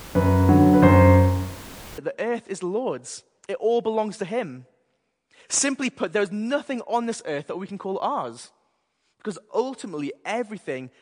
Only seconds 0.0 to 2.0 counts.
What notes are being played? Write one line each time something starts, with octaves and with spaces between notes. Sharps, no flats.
F#2 B4
D3 F#3
B4
F#2 C5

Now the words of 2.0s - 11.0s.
it? The earth is the Lord's, it all belongs to him. Simply put, there's nothing on this earth that we can call ours. Because ultimately, everything